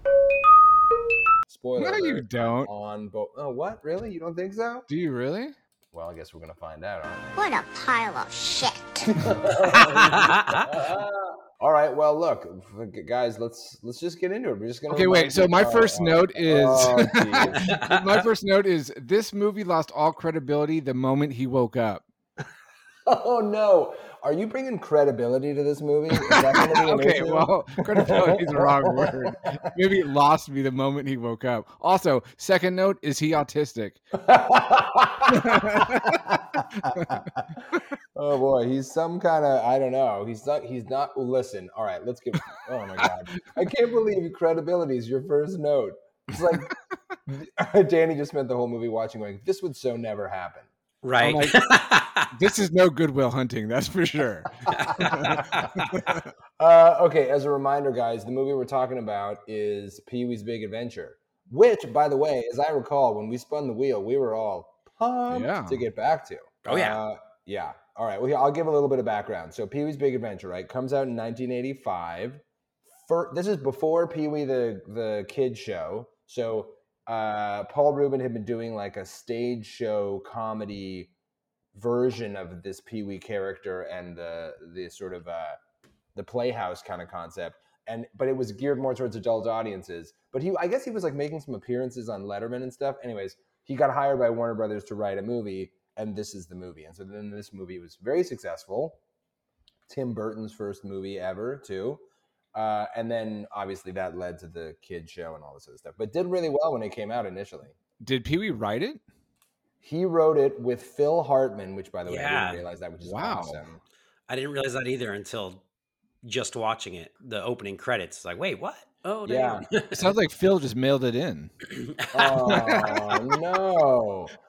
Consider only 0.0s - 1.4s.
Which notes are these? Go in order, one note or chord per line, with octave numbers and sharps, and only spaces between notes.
C#5
D#7
D#6
A#4
E7
E6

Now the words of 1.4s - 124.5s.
Spoiler No, you don't. On both. Oh, what? Really? You don't think so? Do you really? Well, I guess we're gonna find out. Aren't we? What a pile of shit. All right. Well, look, guys. Let's let's just get into it. We're just gonna. Okay, wait. So my oh, first oh, note is oh, my first note is this movie lost all credibility the moment he woke up. Oh no. Are you bringing credibility to this movie? Is that gonna be an okay, issue? well, credibility is the wrong word. Maybe it lost me the moment he woke up. Also, second note is he autistic? oh boy, he's some kind of I don't know. He's not. He's not. Listen, all right, let's get. Oh my god, I can't believe credibility is your first note. It's like Danny just spent the whole movie watching, going, "This would so never happen." Right. This is no Goodwill Hunting, that's for sure. Uh, okay, as a reminder, guys, the movie we're talking about is Pee Wee's Big Adventure, which, by the way, as I recall, when we spun the wheel, we were all pumped Yeah. to get back to. Oh, yeah. Uh, yeah. All right. Well, I'll give a little bit of background. So, Pee Wee's Big Adventure, right, comes out in 1985. For, this is before Pee Wee the the kid show. So, uh, Paul Reubens had been doing like a stage show comedy version of this Pee Wee character and the the sort of uh, the playhouse kind of concept. And but it was geared more towards adult audiences. But he, I guess, he was like making some appearances on Letterman and stuff. Anyways, he got hired by Warner Brothers to write a movie, and this is the movie. And so then this movie was very successful. Tim Burton's first movie ever, too. Uh, and then obviously that led to the kid show and all this other stuff. But did really well when it came out initially. Did Pee Wee write it? He wrote it with Phil Hartman, which by the way I didn't realize that, which is Wow. awesome. I didn't realize that either until just watching it. The opening credits. It's like, wait, what? Oh, Yeah. It sounds like Phil just mailed it in. Oh no!